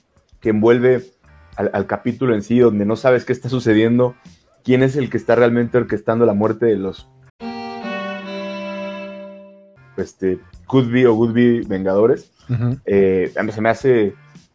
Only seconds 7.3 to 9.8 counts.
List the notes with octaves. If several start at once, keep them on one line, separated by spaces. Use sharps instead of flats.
A#3 G4
G3 F#4
G3 E4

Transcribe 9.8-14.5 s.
este, Could Be o Would Be Vengadores, Ujú. eh, mí se me hace